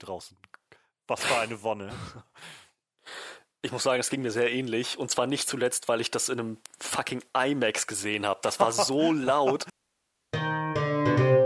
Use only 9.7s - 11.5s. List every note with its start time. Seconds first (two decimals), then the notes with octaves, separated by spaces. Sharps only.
10.33 D#3
10.76 D3
11.05 B2
11.17 C3